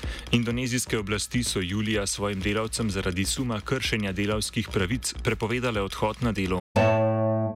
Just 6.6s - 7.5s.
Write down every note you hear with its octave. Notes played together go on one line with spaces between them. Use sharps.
A2 A3 C#5 A5